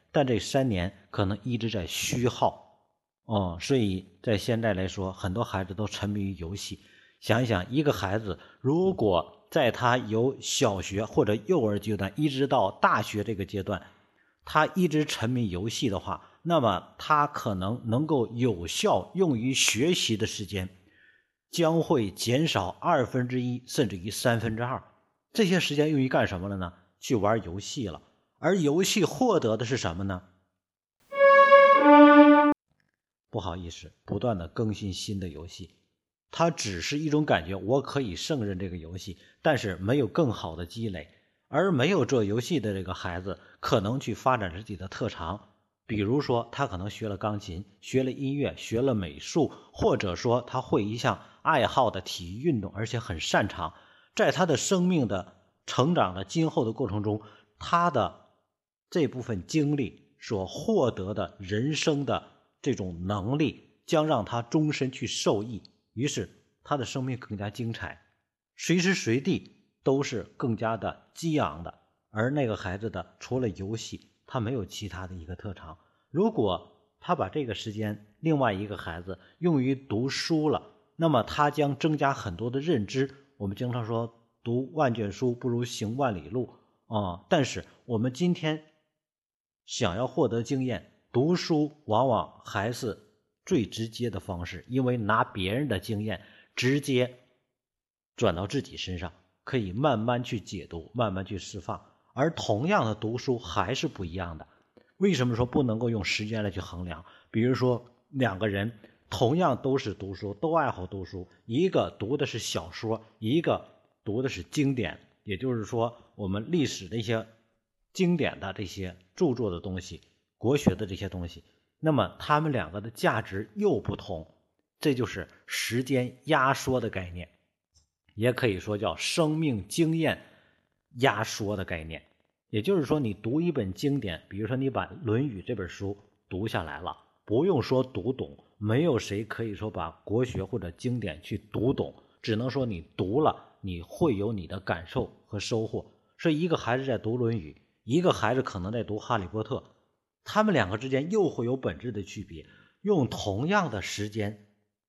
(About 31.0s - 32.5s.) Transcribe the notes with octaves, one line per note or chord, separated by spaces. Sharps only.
C#5
D4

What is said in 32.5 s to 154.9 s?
不好意思，不断的更新新的游戏，它只是一种感觉，我可以胜任这个游戏，但是没有更好的积累。而没有做游戏的这个孩子，可能去发展自己的特长，比如说他可能学了钢琴，学了音乐，学了美术，或者说他会一项爱好的体育运动，而且很擅长。在他的生命的成长的今后的过程中，他的。这部分经历所获得的人生的这种能力，将让他终身去受益。于是，他的生命更加精彩，随时随地都是更加的激昂的。而那个孩子的，除了游戏，他没有其他的一个特长。如果他把这个时间，另外一个孩子用于读书了，那么他将增加很多的认知。我们经常说，读万卷书不如行万里路啊。但是我们今天。想要获得经验，读书往往还是最直接的方式，因为拿别人的经验直接转到自己身上，可以慢慢去解读，慢慢去释放。而同样的读书还是不一样的。为什么说不能够用时间来去衡量？比如说两个人同样都是读书，都爱好读书，一个读的是小说，一个读的是经典，也就是说我们历史的一些。经典的这些著作的东西，国学的这些东西，那么他们两个的价值又不同，这就是时间压缩的概念，也可以说叫生命经验压缩的概念。也就是说，你读一本经典，比如说你把《论语》这本书读下来了，不用说读懂，没有谁可以说把国学或者经典去读懂，只能说你读了，你会有你的感受和收获。所以，一个孩子在读《论语》。一个孩子可能在读《哈利波特》，他们两个之间又会有本质的区别。用同样的时间